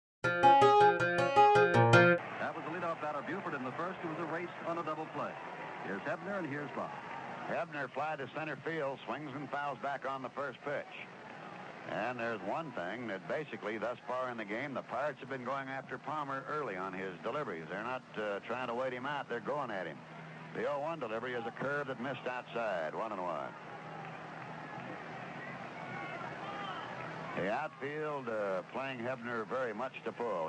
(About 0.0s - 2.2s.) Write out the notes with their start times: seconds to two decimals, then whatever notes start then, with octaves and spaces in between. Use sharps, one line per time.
0.24 F3
0.43 C#4
0.61 G#4
0.80 F3
1.00 F3
1.18 C#4
1.36 G#4
1.55 F3
1.74 A#2
1.93 F3